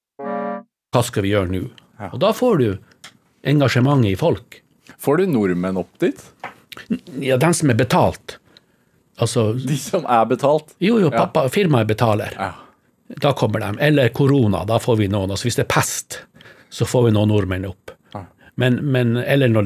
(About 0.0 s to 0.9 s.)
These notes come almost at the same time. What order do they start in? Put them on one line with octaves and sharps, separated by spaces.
C#3 A#3 G3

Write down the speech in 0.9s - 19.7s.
hva skal vi gjøre nå. Og da får du engasjementet i folk. Får du nordmenn opp dit? Ja, den som er betalt. Altså, De som er betalt? jo, jo, pappa, firmaet betaler. Ja. Da kommer de. Eller korona, da får vi noen. Altså, hvis det er pest, så får vi noen nordmenn opp. Men, men, eller når